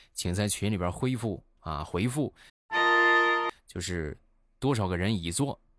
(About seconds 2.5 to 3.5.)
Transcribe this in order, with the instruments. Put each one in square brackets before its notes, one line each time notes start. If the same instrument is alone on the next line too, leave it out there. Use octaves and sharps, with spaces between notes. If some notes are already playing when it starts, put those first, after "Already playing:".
[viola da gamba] F4 A#4 D#5 [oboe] A5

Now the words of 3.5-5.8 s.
就是多少个人已做